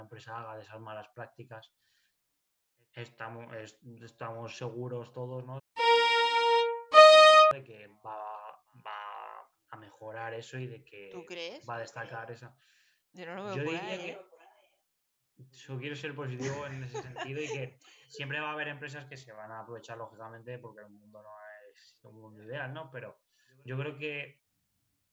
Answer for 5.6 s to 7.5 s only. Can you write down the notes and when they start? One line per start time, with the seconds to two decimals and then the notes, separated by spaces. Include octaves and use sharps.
5.80 A#4
6.94 D#5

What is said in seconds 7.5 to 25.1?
De que va, va a mejorar eso y de que ¿Tú crees? va a destacar esa. Yo no lo veo Yo por diría ahí, que ¿eh? yo quiero ser positivo en ese sentido y que siempre va a haber empresas que se van a aprovechar, lógicamente, porque el mundo no es un mundo ideal, ¿no? Pero yo creo que,